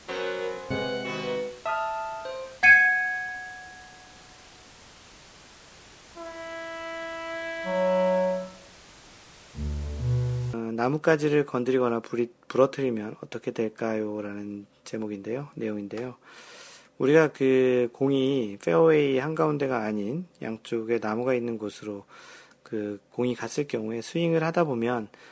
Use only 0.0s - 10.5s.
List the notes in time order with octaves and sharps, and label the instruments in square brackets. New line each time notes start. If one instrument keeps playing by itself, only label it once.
[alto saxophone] F#3 [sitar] B3 C#4 C5 [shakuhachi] A#4
[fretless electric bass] C3 G#3 [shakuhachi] B4 [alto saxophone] F#5
[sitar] D#3 B3 C4 [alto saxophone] F#4
[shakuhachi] B4
[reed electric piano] E5 D#6 F6 [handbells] A5
[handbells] C5
[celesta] F#5 G#6 C#7 D#7
[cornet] E4
[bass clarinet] F#3
[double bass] D2
B2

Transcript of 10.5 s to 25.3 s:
나뭇가지를 건드리거나 불이, 부러뜨리면 어떻게 될까요? 라는 제목인데요. 내용인데요. 우리가 그 공이 페어웨이 한가운데가 아닌 양쪽에 나무가 있는 곳으로 그 공이 갔을 경우에 스윙을 하다 보면